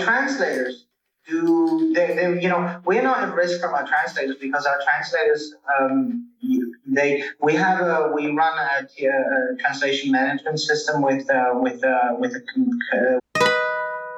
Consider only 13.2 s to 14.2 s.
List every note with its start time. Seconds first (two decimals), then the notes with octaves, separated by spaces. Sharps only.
13.35 D#5
13.40 B4
13.46 B5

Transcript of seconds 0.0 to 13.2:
translators do they, they, you know we're not at risk from our translators because our translators um, they we have a we run a, a translation management system with uh, with uh, with a uh,